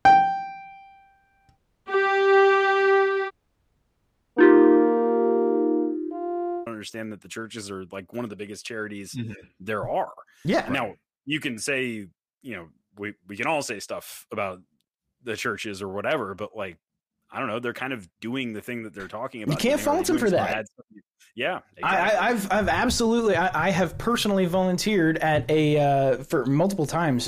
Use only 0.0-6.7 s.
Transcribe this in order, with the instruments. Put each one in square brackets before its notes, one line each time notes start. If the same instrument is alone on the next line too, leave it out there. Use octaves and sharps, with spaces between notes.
[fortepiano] G5
[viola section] G4
[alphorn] A#3 [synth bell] D#4 F4 G4
[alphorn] F4